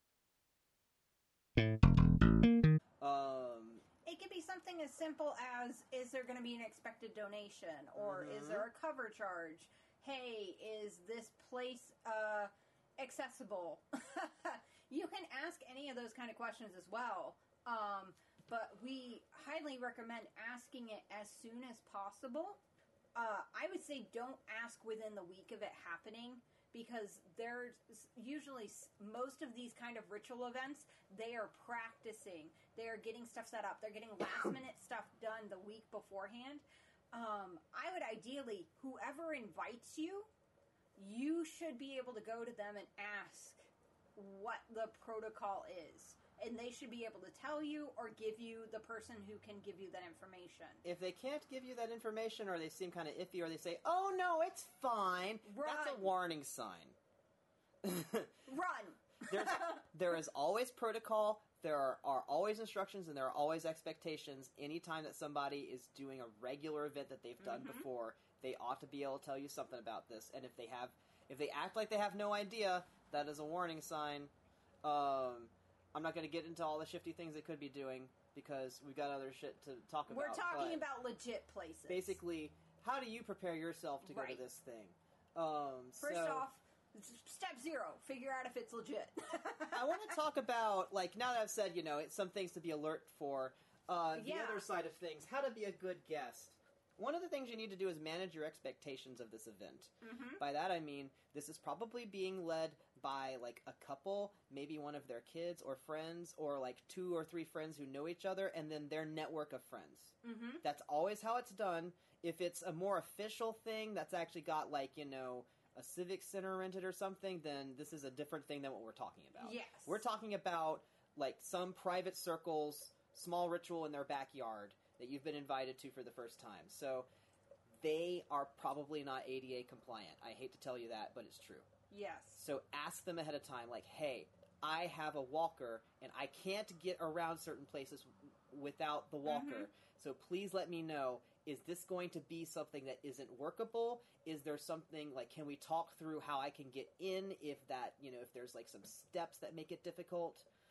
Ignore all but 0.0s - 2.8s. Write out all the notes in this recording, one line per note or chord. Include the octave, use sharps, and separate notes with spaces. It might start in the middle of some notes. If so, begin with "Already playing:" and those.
A2
F1
E1
A1
A#3
D#3